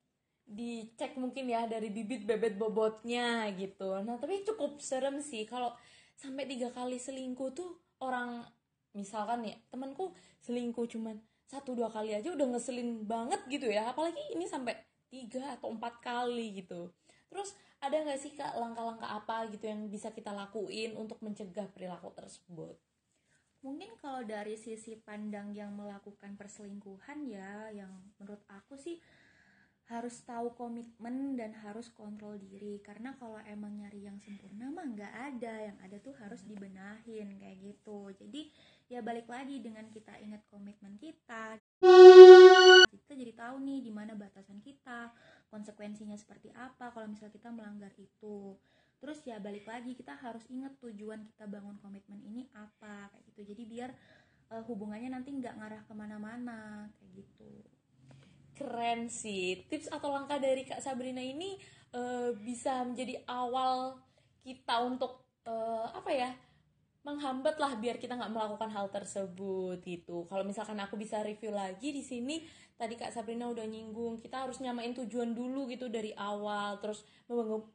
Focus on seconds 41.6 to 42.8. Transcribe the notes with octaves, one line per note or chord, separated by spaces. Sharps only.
F#4
F#6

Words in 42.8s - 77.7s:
Kita jadi tahu nih di mana batasan kita konsekuensinya seperti apa kalau misal kita melanggar itu. Terus ya balik lagi kita harus inget tujuan kita bangun komitmen ini apa kayak gitu. Jadi biar uh, hubungannya nanti nggak ngarah ke mana-mana kayak gitu keren sih tips atau langkah dari kak Sabrina ini uh, bisa menjadi awal kita untuk uh, apa ya menghambat lah biar kita nggak melakukan hal tersebut gitu. Kalau misalkan aku bisa review lagi di sini, tadi Kak Sabrina udah nyinggung, kita harus nyamain tujuan dulu gitu dari awal, terus membangun,